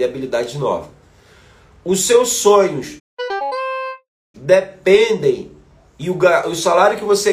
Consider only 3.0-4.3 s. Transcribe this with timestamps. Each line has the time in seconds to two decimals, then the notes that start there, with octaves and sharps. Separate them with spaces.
3.19 B4
3.30 G4
3.41 C#4
3.51 C5